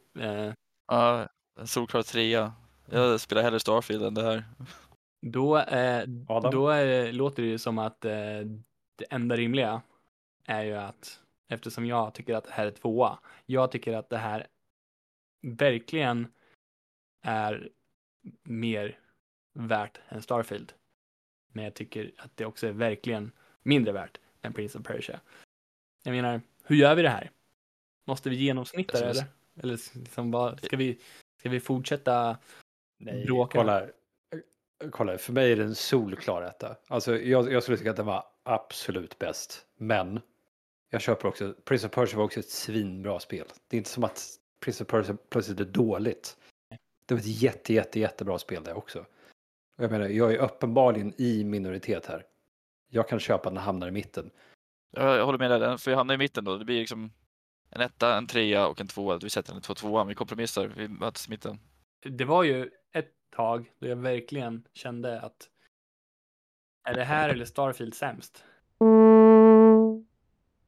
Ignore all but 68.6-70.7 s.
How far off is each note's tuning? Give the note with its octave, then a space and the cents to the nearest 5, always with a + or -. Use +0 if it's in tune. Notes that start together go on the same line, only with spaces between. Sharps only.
A3 +10